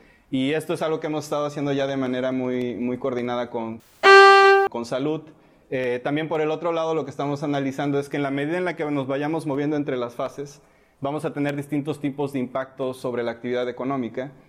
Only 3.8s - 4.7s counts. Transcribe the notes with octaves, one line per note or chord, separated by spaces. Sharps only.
G4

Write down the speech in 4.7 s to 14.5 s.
con salud. También por el otro lado lo que estamos analizando es que en la medida en la que nos vayamos moviendo entre las fases, vamos a tener distintos tipos de impactos sobre la actividad económica